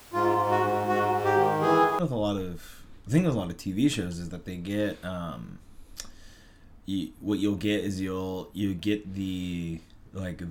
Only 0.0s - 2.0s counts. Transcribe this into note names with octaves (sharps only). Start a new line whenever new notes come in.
G#2 F4
G#2
F#4
G#2
G#2 F#4
G#2
G4
D#3
E3 G#4